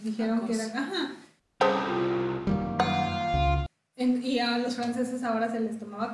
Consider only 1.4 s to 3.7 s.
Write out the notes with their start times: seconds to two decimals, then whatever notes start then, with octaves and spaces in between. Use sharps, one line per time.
1.61 C2 C#3 C4 A4
1.88 F4
2.47 F#2 D#3 G3 A#3
2.80 F4 F#5
3.34 C#2 A#3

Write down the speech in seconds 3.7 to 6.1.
En- y a los franceses ahora se les tomaba